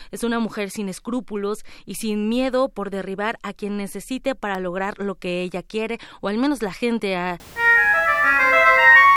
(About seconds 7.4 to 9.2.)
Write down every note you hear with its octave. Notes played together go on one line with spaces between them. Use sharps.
A#4
G#5
E5
D5
C#4
C5
E5
C5
A#5
C#6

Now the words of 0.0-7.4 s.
Es una mujer sin escrúpulos y sin miedo por derribar a quien necesite para lograr lo que ella quiere, o al menos la gente